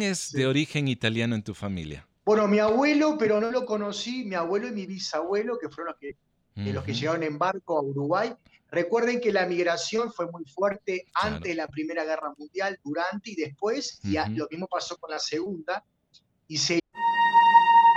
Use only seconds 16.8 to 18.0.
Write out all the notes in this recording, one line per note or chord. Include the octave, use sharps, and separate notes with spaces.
A#5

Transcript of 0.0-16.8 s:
es de origen italiano en tu familia? Bueno, mi abuelo, pero no lo conocí, mi abuelo y mi bisabuelo, que fueron los que, los que llegaron en barco a Uruguay, Recuerden que la migración fue muy fuerte antes de la Primera Guerra Mundial, durante y después, y lo mismo pasó con la Segunda, y se